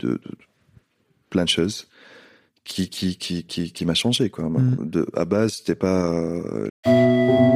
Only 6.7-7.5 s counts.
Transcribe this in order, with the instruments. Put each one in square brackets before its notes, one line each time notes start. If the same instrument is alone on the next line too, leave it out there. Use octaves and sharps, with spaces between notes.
[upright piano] B2 [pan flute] E5
[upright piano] C3
B2